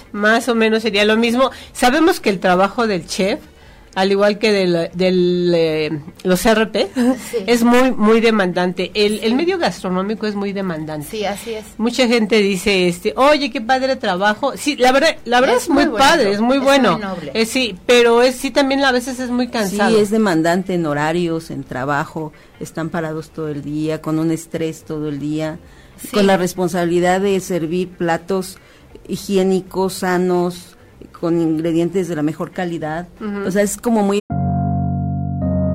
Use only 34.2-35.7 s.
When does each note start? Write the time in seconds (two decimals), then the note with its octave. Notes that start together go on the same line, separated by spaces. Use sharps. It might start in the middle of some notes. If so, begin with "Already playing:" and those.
34.30 F2 C#3 F#3 A#3 C#4 F5
35.42 F2 C#3 F#3 C4 D#5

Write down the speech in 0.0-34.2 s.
¿no? Más o menos sería lo mismo. Sabemos que el trabajo del chef al igual que del, del eh, los RP, es muy muy demandante. El, el, medio gastronómico es muy demandante. Sí, así es. Mucha gente dice, este, oye, qué padre trabajo. Sí, la verdad, la verdad es, muy, padre, es muy bueno. Muy eh, sí, pero es, sí también a veces es muy cansado. Sí, es demandante en horarios, en trabajo, están parados todo el día, con un estrés todo el día, con la responsabilidad de servir platos higiénicos, sanos, con ingredientes de la mejor calidad. O sea, es como muy